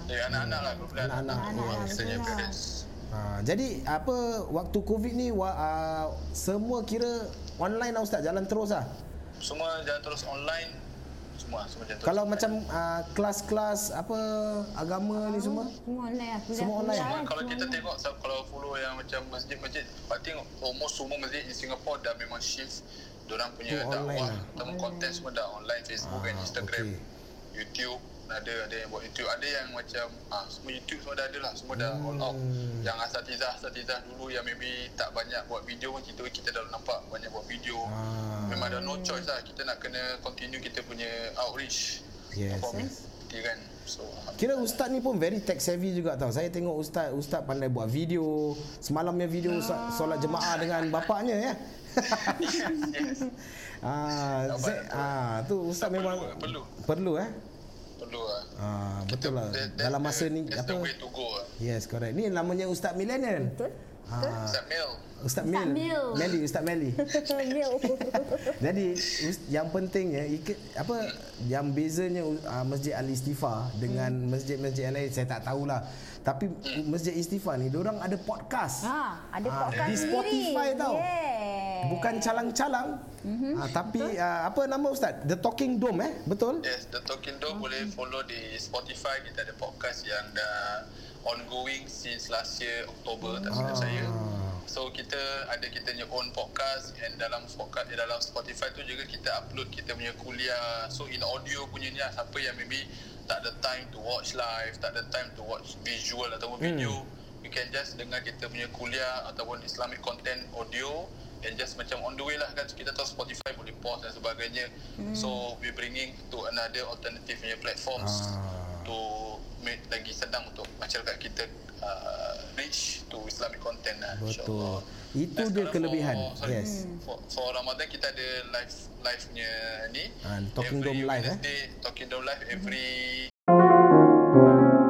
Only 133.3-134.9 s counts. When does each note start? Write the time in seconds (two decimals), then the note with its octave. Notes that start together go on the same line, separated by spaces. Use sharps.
133.48 F3 F4
133.59 F#4
133.70 F4
133.91 D#3 C#4
134.34 C3 C#4
134.46 C4
134.58 C#4